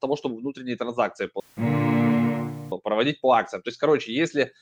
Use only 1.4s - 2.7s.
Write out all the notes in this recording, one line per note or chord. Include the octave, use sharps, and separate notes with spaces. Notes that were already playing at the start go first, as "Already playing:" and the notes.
A#2 D3